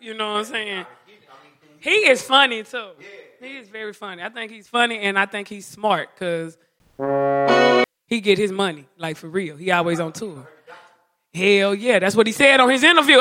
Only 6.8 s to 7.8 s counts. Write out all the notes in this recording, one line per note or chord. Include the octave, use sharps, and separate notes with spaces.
C#3
B3 F#4 B4 D#5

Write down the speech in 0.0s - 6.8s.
You know what I'm saying? He is funny too. He is very funny. I think he's funny, and I think he's smart because